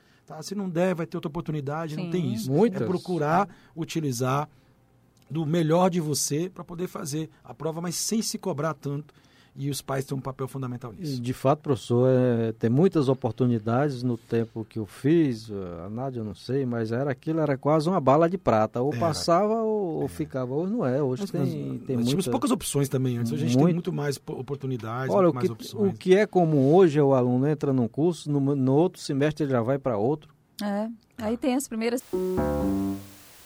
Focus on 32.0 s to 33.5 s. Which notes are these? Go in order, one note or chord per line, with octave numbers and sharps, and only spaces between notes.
F#3
D2
G2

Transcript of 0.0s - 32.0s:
Tá? Se não der, vai ter outra oportunidade, não Sim. tem isso. Muitas. É procurar utilizar do melhor de você para poder fazer a prova, mas sem se cobrar tanto. E os pais têm um papel fundamental nisso. De fato, professor, é, tem muitas oportunidades no tempo que eu fiz, a Nádia eu não sei, mas era aquilo, era quase uma bala de prata. Ou Era. passava ou, ou ficava. Hoje não é, hoje Nós, tem, nós- tem nós muita... tínhamos poucas opções também antes. Hoje a gente tem Muito. muito mais po- oportunidades, Olha, muito o mais que, opções. o que é comum hoje é o aluno entra num curso, no, no outro semestre ele já vai para outro. É. Aí tem as primeiras